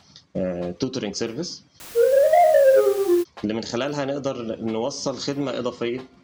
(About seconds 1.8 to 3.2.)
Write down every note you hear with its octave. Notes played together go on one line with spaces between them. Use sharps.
A#4
C5
C#5
D#5
F5
D#5
C#5
C5
G#4
G4
G4
F4